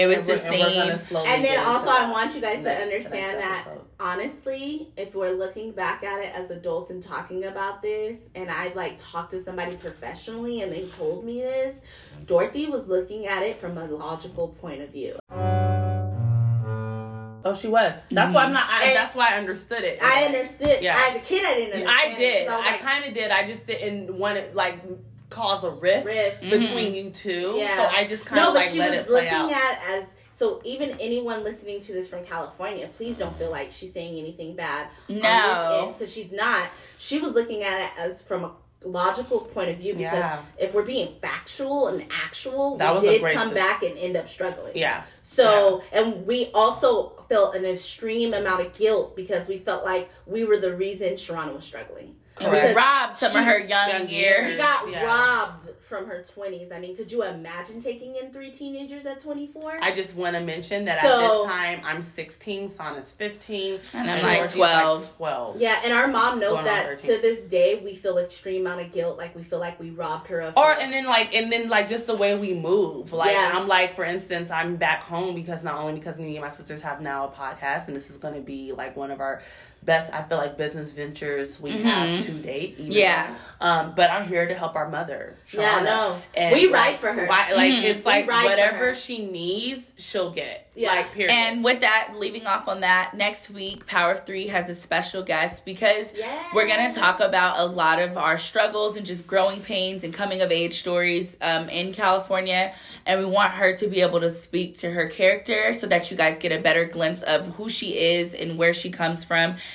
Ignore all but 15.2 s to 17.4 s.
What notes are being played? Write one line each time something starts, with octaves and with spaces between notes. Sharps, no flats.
G2 F#3
A#2
A2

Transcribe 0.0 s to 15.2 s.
It was the and same. And then also, I want you guys to understand that honestly, if we're looking back at it as adults and talking about this, and I like talked to somebody professionally and they told me this, Dorothy was looking at it from a logical point of view.